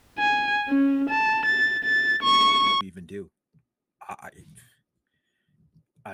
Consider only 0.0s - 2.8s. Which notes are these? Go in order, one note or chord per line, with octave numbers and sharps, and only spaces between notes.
G#5
C#4
A5
A6
A6
C#6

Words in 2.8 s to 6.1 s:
even do? I, I